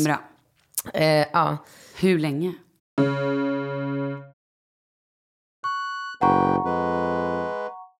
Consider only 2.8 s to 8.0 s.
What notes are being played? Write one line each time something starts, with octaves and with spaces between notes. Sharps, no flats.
C#3
C#6 F#6
F#1 B4 F#5 G5 A#5 C#6
F2 G#3 B4